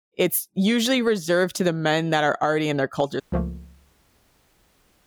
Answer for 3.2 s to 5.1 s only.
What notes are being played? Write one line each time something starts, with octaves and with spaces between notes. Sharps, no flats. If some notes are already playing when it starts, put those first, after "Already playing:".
C#2 F3 A3 A#3